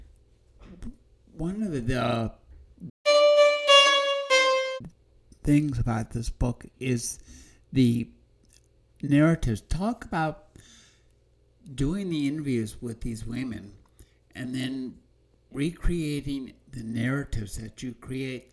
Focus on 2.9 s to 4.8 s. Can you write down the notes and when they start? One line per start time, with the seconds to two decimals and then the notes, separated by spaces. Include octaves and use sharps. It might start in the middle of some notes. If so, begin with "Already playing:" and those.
3.06 D5
3.37 D5
3.68 C#5
4.31 C5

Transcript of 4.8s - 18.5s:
things about this book is the narratives. Talk about doing the interviews with these women and then recreating the narratives that you create,